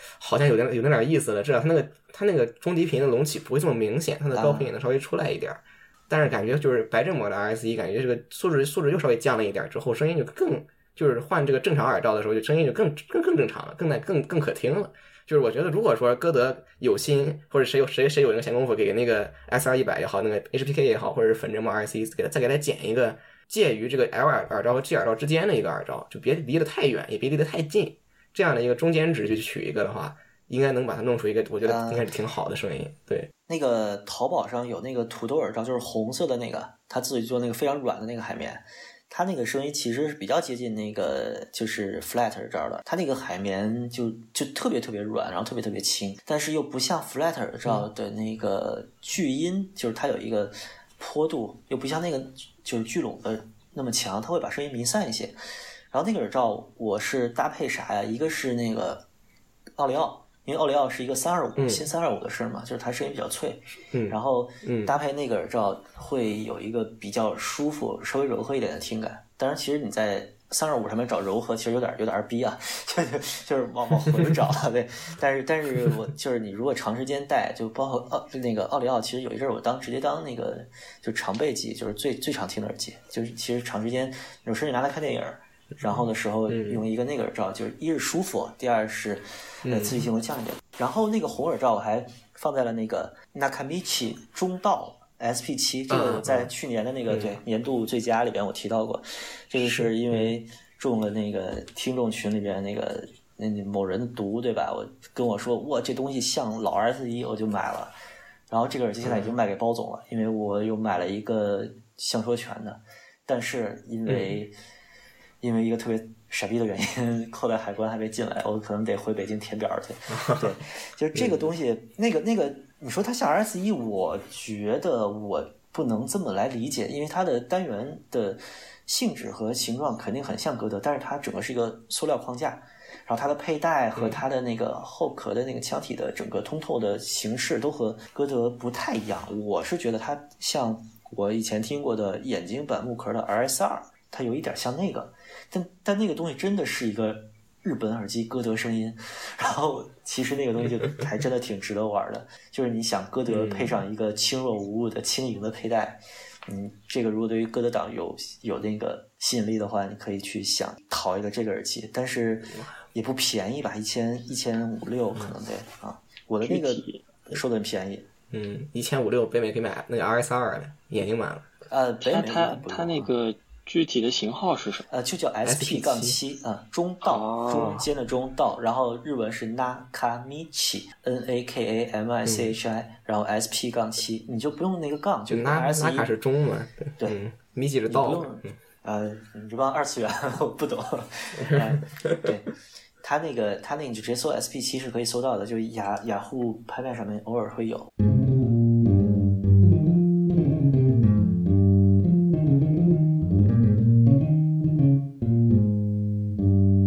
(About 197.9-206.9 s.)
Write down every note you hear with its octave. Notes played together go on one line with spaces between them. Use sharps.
G#2
C3
C#3
C3
A#2
G2
G#2
G2
G2
F3
D#3
F3
F3
D#3
C#3
D#3
C#3
C3
A#2
G#2
F2
G2
F3
D#3
C#3
D#3
F3
D#3
F2
G2
G#2
A#2
G#2
A#2
C#3
D#3
D#3
C#3
A#2
G#2
G2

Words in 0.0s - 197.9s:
好像有点有那点意思了。至少它那个它那个中低频的隆起不会这么明显，它的高频也能稍微出来一点儿。但是感觉就是白振膜的 R S 一，感觉这个素质素质又稍微降了一点之后，声音就更 就是换这个正常耳罩的时候，就声音就更更更正常了，更耐更更可听了。就是我觉得，如果说歌德有心，或者谁有谁谁有那个闲工夫，给那个 S R 一百也好，那个 H P K 也好，或者是粉针帽 R C 给它再给它剪一个 介于这个 L 耳耳罩和 G 耳罩之间的一个耳罩，就别离得太远，也别离得太近，这样的一个中间值去取一个的话，应该能把它弄出一个，我觉得应该是挺好的声音。对，那个淘宝上有那个土豆耳罩，就是红色的那个，他自己做那个非常软的那个海绵，它那个声音其实是比较接近那个就是 flat 耳罩的，它那个海绵就就特别特别软，然后特别特别轻，但是又不像 flat 耳罩的那个聚音，就是它有一个 坡度，又不像那个就是聚拢的那么强，它会把声音弥散一些。然后那个耳罩我是搭配啥呀？一个是那个奥利奥，因为奥利奥是一个三二五嗯新三二五的声嘛，就是它声音比较脆，嗯然后嗯搭配那个耳罩会有一个比较舒服、稍微柔和一点的听感。当然，其实你在三二五上面找柔和，其实有点有点二逼啊， 就就就是往往回找啊，对。但是但是我就是你如果长时间戴，就包括奥就那个奥利奥，其实有一阵儿我当直接当那个就常备机，就是最最常听的耳机，就是其实长时间有时候你拿来看电影儿。然后的时候用一个那个耳罩，就是一是舒服，第二是呃刺激性会降一点。然后那个红耳罩我还放在了那个 Nakamichi 中道 SP 七，这个我在去年的那个对年度最佳里边我提到过，这个是因为中了那个听众群里边那个那那某人的毒，对吧？我跟我说哇这东西像老四一，我就买了。然后这个耳机现在已经卖给包总了，因为我又买了一个像说全的，但是因为、因为一个特别傻逼的原因，后来海关还没进来，我可能得回北京填表去。对，就是这个东西，那个那个，你说它像 RS 一，我觉得我不能这么来理解，因为它的单元的 性质和形状肯定很像歌德，但是它整个是一个塑料框架，然后它的佩戴和它的那个后壳的那个腔体的整个通透的形式都和歌德不太一样。我是觉得它像 我以前听过的眼睛版木壳的 RS 二，它有一点像那个。但但那个东西真的是一个日本耳机歌德声音，然后其实那个东西就 还真的挺值得玩的。就是你想歌德配上一个轻若无物的轻盈的佩戴，嗯，这个如果对于歌德党有有那个吸引力的话，你可以去想淘一个这个耳机，但是也不便宜吧，一千一千五六可能得啊。我的那个 说的很便宜，嗯，一千五六，北美可以买那个 RS 二的眼睛买了。呃，北美它它那个。具体的型号是什么？呃，就叫 SP 杠七啊，中道中间的中道，然后日文是 Nakamichi，N A K A M I C H I，然后 SP 杠七，你就不用那个杠，就 S 一。那是中文？对，米奇是道。呃，你这帮二次元我不懂。对，他那个他那个你就直接搜 SP 七是可以搜到的，就雅雅虎拍卖上面偶尔会有。